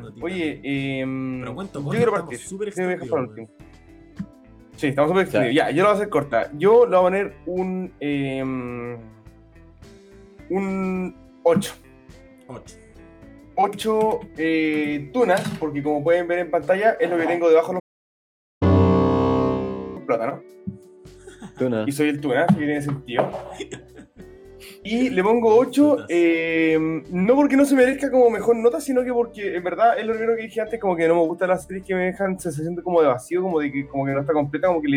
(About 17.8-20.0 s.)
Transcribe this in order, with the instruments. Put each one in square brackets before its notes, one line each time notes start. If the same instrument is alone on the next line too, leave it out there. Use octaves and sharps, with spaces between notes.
[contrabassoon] C2 [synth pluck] F#2 F#3 D4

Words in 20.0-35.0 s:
los plátanos. Tuna. Y soy el tuna, que tiene sentido. Y le pongo 8, no porque no se merezca como mejor nota, sino que porque en verdad es lo primero que dije antes, como que no me gustan las series que me dejan sensación de como de vacío, como de que, como que no está completa, como que la